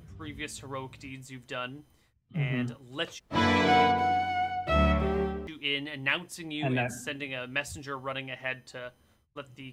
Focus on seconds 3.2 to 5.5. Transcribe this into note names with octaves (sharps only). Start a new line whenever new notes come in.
F#2 D3 A#3 E4 B4
F#5
F#5
D2 D3 F#3 E5
G4